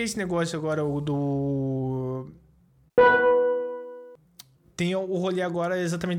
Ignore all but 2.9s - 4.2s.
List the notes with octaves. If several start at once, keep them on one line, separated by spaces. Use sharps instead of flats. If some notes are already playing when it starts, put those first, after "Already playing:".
B4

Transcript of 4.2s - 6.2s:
Tem o rolê agora exatamente